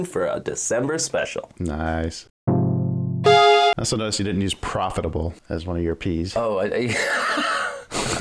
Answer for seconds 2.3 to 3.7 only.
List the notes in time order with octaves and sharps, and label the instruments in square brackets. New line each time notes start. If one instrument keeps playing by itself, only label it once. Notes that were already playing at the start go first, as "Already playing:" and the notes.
[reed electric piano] G#2 C3 F3
[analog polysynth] G#4 [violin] F5